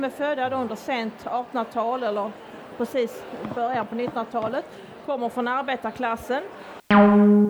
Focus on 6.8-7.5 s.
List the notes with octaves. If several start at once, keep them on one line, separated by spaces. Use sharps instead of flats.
G#3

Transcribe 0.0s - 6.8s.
är födda då under sent 1800-tal eller precis början på 1900-talet, kommer från arbetarklassen